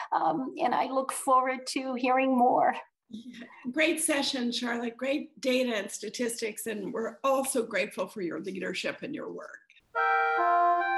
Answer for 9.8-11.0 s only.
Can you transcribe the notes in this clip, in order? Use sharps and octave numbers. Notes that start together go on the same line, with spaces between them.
A#4 E5 G5
F4
G5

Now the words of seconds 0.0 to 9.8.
Um, and I look forward to hearing more. Great session, Charlotte. Great data and statistics, and we're also grateful for your leadership and your work.